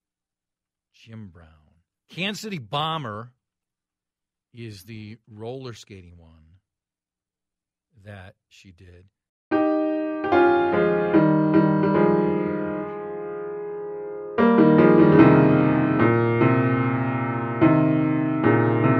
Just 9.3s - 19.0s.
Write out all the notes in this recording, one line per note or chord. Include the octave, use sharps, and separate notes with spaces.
D#4 G4
G4
C#4 F4
F3 G#3
D#3 G3
D#3 G3
G3
F3 G#3
G3 A#3
D#3 G3
F3 G#3
D#3 G3
C#3
C3 D#3
A#2
C3
C3 D#3
A#2 C#3
C3